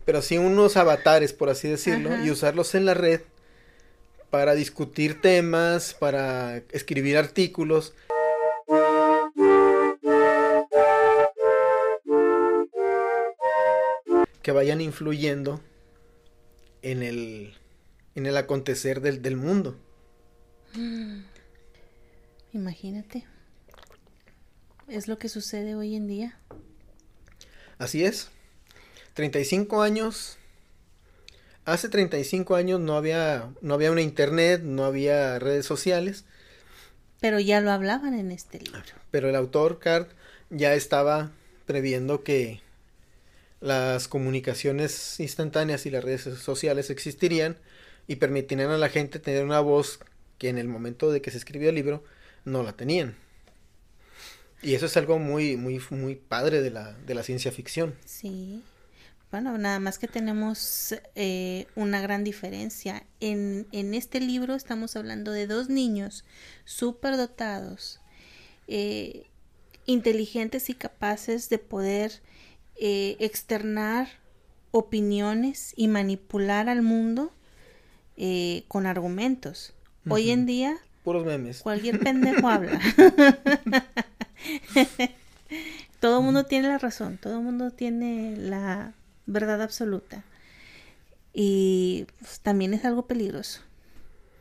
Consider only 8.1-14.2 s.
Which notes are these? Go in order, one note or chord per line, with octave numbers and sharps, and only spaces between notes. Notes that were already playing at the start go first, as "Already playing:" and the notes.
Already playing: A#4 D#5 A5
D#4 A#4 D#5 A#5
D4 G4 A#4
D4 A4 D#5 A5
A4 D5 G5
A4 C5 D#5
D4 F4 A4
G4 A#4 F5
C5 D#5 A#5
D4 F4 A4